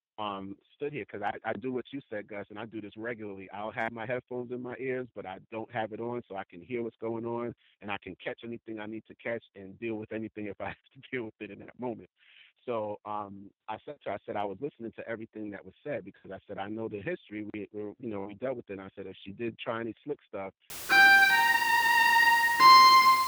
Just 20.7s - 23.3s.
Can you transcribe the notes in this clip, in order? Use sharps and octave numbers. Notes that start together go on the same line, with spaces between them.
G5
A#5
C6